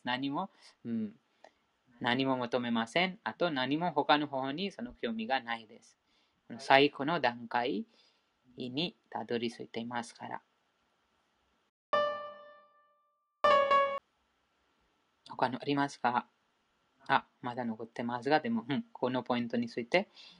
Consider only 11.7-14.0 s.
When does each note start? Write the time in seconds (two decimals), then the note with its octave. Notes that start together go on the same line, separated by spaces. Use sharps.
11.93 D5
13.44 D5
13.50 C#5
13.71 C#5